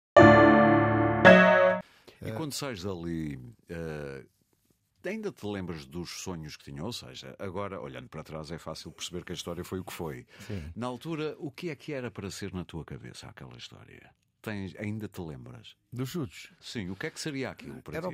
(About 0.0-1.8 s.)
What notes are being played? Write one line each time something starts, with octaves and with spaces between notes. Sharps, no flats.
D2 A2 F4 D5
F#3 D#5 E5 G#6 E7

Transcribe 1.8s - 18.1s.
E quando sais dali, uh, ainda te lembras dos sonhos que tinha? Ou seja, agora, olhando para trás, é fácil perceber que a história foi o que foi. Sim. Na altura, o que é que era para ser na tua cabeça aquela história? Tens, ainda te lembras? Dos chutes. Sim, o que é que seria aquilo para Era ti?